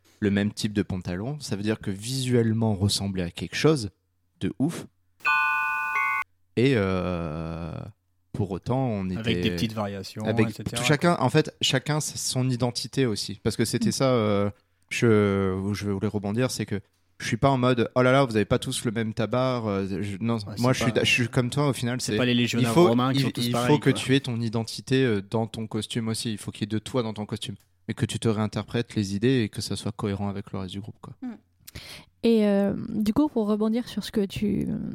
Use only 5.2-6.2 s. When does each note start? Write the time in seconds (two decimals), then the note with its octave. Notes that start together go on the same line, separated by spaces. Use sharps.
5.25 A5 C6 D6 F#6 D#7 E7
5.95 C#6 C7 C#7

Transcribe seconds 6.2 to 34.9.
Et euh, pour autant, on était Avec des petites variations, avec etc. tout- chacun en fait chacun c'est son identité aussi parce que c'était ça euh, je où je voulais rebondir c'est que je suis pas en mode oh là là vous avez pas tous le même tabac euh, je- non Ouais, moi je suis pas- je suis comme toi au final C'est pas les il légionnaires faut romains qui il, sont tous il pareils. faut que quoi. tu aies ton identité dans ton costume aussi il faut qu'il y ait de toi dans ton costume mais que tu te réinterprètes les idées et que ça soit cohérent avec le reste du groupe quoi. Et euh, du coup, pour rebondir sur ce que tu,